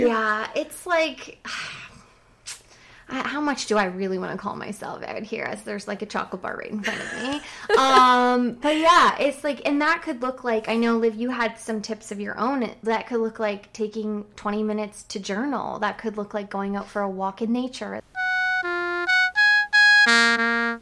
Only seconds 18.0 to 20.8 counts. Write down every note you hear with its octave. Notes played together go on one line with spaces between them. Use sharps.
F#5
F4
F#5
G#5
G#5
A#3
A#3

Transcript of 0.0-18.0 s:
yeah, it's like How much do I really want to call myself out here as there's like a chocolate bar right in front of me. um, but yeah, it's like, and that could look like, I know Liv, you had some tips of your own. That could look like taking 20 minutes to journal. That could look like going out for a walk in nature.